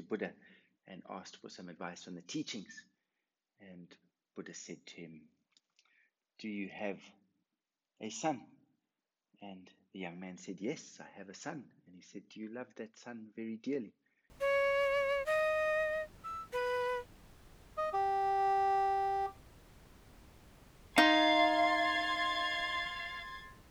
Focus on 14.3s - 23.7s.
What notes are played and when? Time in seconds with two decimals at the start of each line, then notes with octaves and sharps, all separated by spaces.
14.41 C#5
15.26 D#5
16.24 E6
16.53 B4
17.77 D#5
17.93 G4
20.98 D#4 F5 C6 G#6 A6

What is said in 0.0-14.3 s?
Buddha and asked for some advice on the teachings. And Buddha said to him, Do you have a son? And the young man said, Yes, I have a son. And he said, Do you love that son very dearly?